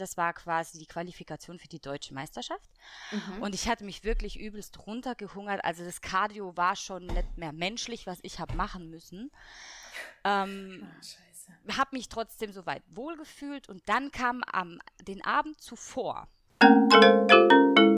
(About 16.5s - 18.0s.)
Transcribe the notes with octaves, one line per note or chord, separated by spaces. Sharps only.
A3 A#3 C4 C#4 A#4 G5
G#3 A4 A#4 G#5 C6
A#4 C5 F5
F4 G4 A4 C5 F5
C#4 A#4
G#3 E4 A4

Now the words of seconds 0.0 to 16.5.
Das war quasi die Qualifikation für die deutsche Meisterschaft. Mhm. Und ich hatte mich wirklich übelst runtergehungert. Also das Cardio war schon nicht mehr menschlich, was ich habe machen müssen. Ähm, Ach, scheiße. Hab mich trotzdem soweit wohlgefühlt. Und dann kam am den Abend zuvor